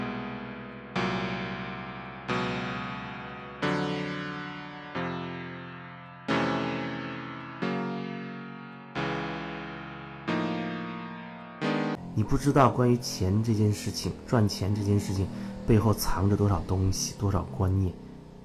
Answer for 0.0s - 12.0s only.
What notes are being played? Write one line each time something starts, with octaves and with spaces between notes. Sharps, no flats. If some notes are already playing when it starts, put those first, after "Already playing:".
Already playing: C2 B2 G#3 B3
C2 A#2 F#3
C#2 B2 F#3
F2 D3 F#3
F2 C3 F3
F2 C3 E3 A3 C#4
C#3 F#3 A#3
C#2 C#3 E3
A2 F3 A#3 D#4
D#3 G#3 B3 D4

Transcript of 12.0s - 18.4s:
你不知道关于钱这件事情，赚钱这件事情。背后藏着多少东西，多少观念？